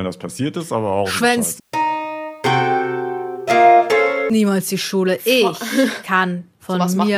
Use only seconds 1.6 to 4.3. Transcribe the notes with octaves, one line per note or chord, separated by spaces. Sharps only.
D#4
C3 F#4 A4 G5
A#3 F4 D#5 E5
C#4 A4 C5 C#5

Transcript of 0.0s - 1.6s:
das passiert ist, aber auch. Schwänzt